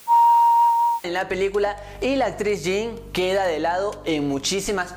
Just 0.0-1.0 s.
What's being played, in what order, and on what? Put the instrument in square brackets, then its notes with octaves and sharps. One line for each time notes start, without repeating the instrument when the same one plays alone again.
[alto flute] A#5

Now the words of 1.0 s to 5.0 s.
en la película y la actriz Jean queda de lado en muchísimas